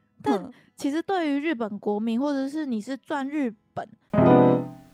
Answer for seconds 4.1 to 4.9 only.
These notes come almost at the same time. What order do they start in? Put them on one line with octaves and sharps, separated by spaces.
G#3 C3 F3 B3 D4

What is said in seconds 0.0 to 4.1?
但其实对于日本国民，或者是你是赚日本